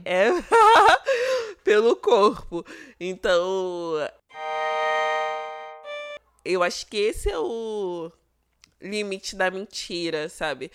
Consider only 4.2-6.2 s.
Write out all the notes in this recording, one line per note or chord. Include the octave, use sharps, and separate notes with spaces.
A#4 D#5 G5 C6
D5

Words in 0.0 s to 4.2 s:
é pelo corpo. Então,